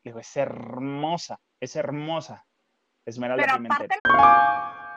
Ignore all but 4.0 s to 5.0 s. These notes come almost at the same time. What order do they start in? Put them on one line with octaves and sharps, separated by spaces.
G6 C#6 F5 G#5 D6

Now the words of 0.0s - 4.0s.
Le digo, es hermosa, es hermosa. Esmeralda Pero Pimentel. aparte